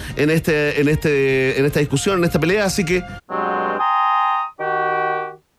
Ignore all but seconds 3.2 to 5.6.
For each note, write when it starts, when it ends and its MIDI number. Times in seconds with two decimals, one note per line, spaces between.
3.30 3.74 43
3.30 3.74 47
3.30 3.74 54
3.30 3.74 56
3.30 3.74 60
3.79 4.43 79
3.79 4.43 80
3.79 4.43 82
3.79 4.43 84
3.79 4.43 87
4.60 5.32 51
4.60 5.32 66
4.60 5.32 67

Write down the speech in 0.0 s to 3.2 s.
en, este, en, este, en esta discusión, en esta pelea, así que